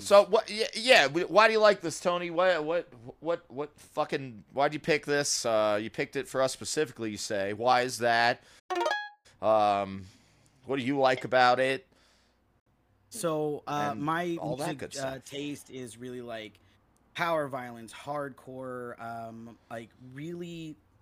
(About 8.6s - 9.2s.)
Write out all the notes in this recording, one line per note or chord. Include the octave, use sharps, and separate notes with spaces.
F#4
F4
A#4
D#5
G#5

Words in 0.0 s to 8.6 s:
So what? Yeah, yeah. Why do you like this, Tony? What? What? What? What? Fucking? Why'd you pick this? Uh, you picked it for us specifically. You say. Why is that?